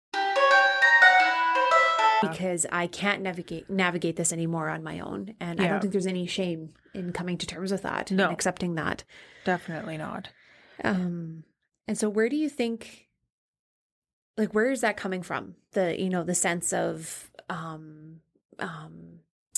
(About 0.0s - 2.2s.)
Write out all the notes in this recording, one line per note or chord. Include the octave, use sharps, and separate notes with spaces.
G4
C#5
G5
A#5
F#5
E4
C5
E5
A4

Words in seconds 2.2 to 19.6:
because I can't navigate navigate this anymore on my own, and I don't think there's any shame in coming to terms with that No. and accepting that. definitely not Um, and so where do you think, like, where is that coming from? The, you know, the sense of, um, um,